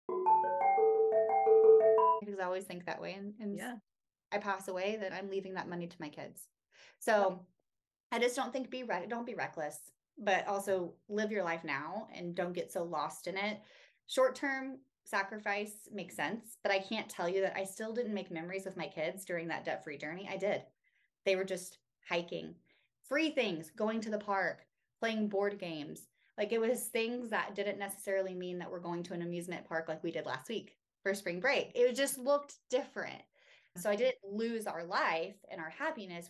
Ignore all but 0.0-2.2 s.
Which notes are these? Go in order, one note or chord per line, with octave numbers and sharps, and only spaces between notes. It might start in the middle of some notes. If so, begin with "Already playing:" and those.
F#4
A5
C#5
G5
A4
A4
E5
G5
A4
A4
E5
B5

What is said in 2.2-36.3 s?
Because I always think that way. And, and yeah. I pass away that I'm leaving that money to my kids. So I just don't think be re- don't be reckless, but also live your life now and don't get so lost in it. Short term sacrifice makes sense, but I can't tell you that I still didn't make memories with my kids during that debt free journey. I did. They were just hiking, free things, going to the park, playing board games. Like it was things that didn't necessarily mean that we're going to an amusement park like we did last week for spring break. It just looked different. So I didn't lose our life and our happiness.